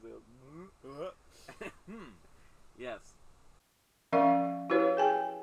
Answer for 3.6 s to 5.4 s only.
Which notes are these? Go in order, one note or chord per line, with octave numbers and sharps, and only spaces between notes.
F3 C#4 A#4 D5 F5 C#6
E4 F#4 G4 B4 C#5 F5
G#4 G5 G#5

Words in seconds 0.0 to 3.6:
a. hmm. yes.